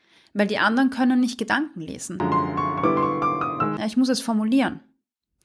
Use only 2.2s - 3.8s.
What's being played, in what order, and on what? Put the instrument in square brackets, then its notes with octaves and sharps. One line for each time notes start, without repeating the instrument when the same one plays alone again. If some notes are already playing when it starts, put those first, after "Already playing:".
Already playing: [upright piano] F#2 D3 F3 G#3 A#5
C6
C#6
C#6
D3 G3 B3 E4 D6
C6
C#6
D6
D#6
D#3 G#3 E6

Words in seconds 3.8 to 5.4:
ich muss es formulieren.